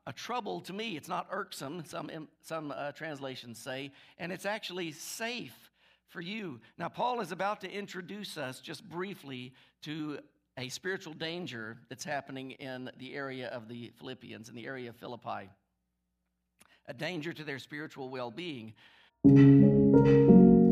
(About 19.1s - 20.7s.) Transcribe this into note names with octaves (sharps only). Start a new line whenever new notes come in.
C#3
G#3 C#4
C#3 A#4
F#3 A#3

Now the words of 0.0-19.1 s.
a trouble to me. It's not irksome, some, some uh, translations say, and it's actually safe for you. Now, Paul is about to introduce us just briefly to a spiritual danger that's happening in the area of the Philippians, in the area of Philippi, a danger to their spiritual well being.